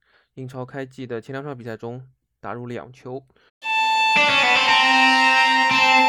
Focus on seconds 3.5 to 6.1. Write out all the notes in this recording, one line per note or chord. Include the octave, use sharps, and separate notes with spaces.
A5
D4
C#4
B3
C4
C4 A#5
C4 A5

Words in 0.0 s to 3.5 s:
英超开季的前两场比赛中打入两球，